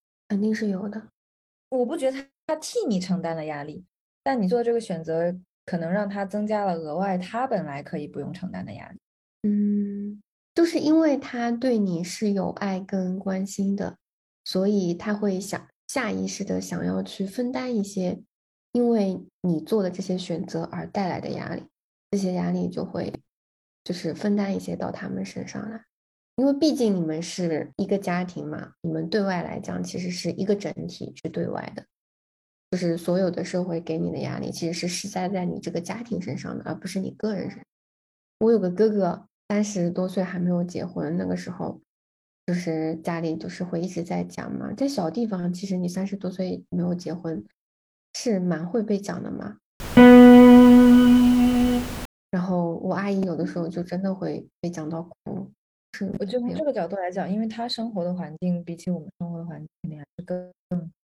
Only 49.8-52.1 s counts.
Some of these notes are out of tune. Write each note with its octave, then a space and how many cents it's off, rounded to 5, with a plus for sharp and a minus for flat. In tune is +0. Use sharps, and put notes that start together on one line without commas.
B3 -5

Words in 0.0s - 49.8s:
肯定是有的。我不觉得他他替你承担了压力，但你做这个选择可能让他增加了额外他本来可以不用承担的压力。嗯，就是因为他对你是有爱跟关心的，所以他会想下意识的想要去分担一些。因为你做的这些选择而带来的压力，这些压力就会就是分担一些到他们身上来。因为毕竟你们是一个家庭嘛，你们对外来讲其实是一个整体去对外的。就是所有的社会给你的压力，其实是施加在你这个家庭身上的，而不是你个人身上。我有个哥哥，三十多岁还没有结婚，那个时候就是家里就是会一直在讲嘛，在小地方，其实你三十多岁没有结婚是蛮会被讲的嘛。